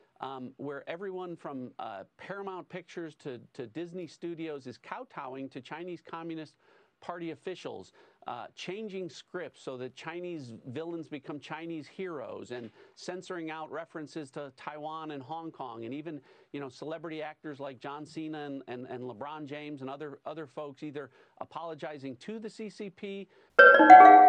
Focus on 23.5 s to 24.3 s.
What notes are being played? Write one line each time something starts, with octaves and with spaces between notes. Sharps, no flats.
B4 C#5
D5
D#4
F#5
G#4 F5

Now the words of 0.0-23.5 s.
um, where everyone from uh, Paramount Pictures to, to Disney Studios is kowtowing to Chinese Communist Party officials, uh, changing scripts so that Chinese villains become Chinese heroes, and censoring out references to Taiwan and Hong Kong, and even you know celebrity actors like John Cena and, and, and LeBron James and other other folks either apologizing to the CCP